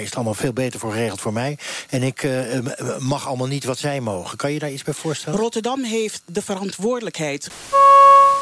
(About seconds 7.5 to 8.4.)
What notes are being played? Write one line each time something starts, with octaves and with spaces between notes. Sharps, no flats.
C#5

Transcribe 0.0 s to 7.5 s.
het allemaal veel beter voor geregeld voor mij. En ik uh, mag allemaal niet wat zij mogen. Kan je daar iets bij voorstellen? Rotterdam heeft de verantwoordelijkheid.